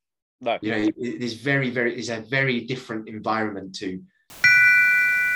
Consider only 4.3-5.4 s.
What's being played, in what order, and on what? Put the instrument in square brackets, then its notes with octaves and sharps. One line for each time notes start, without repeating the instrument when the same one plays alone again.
[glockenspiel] F#6 B6 D7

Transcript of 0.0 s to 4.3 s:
no, You know, it it is very, very, it's a very different environment to